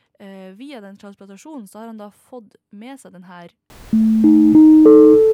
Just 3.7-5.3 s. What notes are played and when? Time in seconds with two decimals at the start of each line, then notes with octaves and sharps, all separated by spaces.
3.93 A3
4.24 D#4
4.55 D#4
4.86 A4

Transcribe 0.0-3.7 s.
eh, via den transplantasjonen, så har han da fått med seg den her